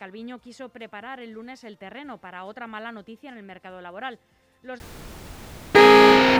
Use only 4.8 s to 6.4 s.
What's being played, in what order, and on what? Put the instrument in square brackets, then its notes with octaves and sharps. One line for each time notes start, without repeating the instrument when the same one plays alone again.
[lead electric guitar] C4 A#4 [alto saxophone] G#4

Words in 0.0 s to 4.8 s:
Calviño, quiso preparar el lunes el terreno para otra mala noticia en el mercado laboral. Los